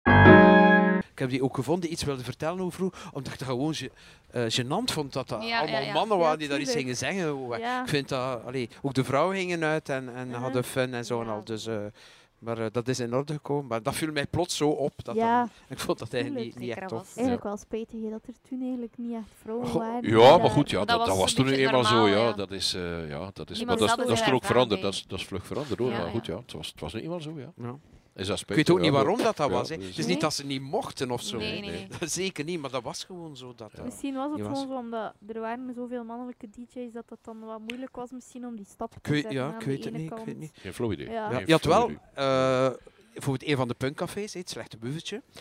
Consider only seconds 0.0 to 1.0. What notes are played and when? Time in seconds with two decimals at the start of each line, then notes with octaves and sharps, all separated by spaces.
0.07 G1 G#5 G6
0.25 F#3 G#3 D#4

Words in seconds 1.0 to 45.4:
Ik heb die ook gevonden die iets wilden vertellen over hoe, omdat ik dat gewoon ge, eh, gênant vond dat dat Ja, allemaal ja, ja. mannen waren die daar iets gingen zeggen. Ja. Ik vind dat, allee, ook de vrouwen gingen uit en, en Mhm. hadden fun en zo en Ja. al. Dus, eh, maar eh, dat is in orde gekomen. Maar dat viel mij plots zo op. Dat Ja. dat- ik vond dat eigenlijk niet, niet echt tof. was. Eigenlijk wel spijtig hè, dat er toen eigenlijk niet echt vrouwen waren. die Ja, maar goed, ja, dat, dat dat was was een toen eenmaal zo. Ja, ja. dat is, eh, ja, dat is, Niemand maar dat, dat is toen ook veranderd. Dat is, dat is vlug veranderd hoor. Ja, maar goed, ja, het, was, het was nu eenmaal zo. Ja. Ja. Is dat Ik weet ook niet waarom dat, dat ja, was. Hè. dus- Het is Nee. niet dat ze niet mochten of zo. Nee, hè. nee, nee. Zeker niet, maar dat was gewoon zo. Dat, dat- Misschien was het gewoon zo omdat er waren zoveel mannelijke DJ's dat het dan wat moeilijk was misschien om die stap te zetten ja, ik weet het niet. Ik weet niet. Geen flauw idee. Ja. Ja, Geen je had flauw wel eh, bijvoorbeeld een van de punkcafés, het slechte buffetje,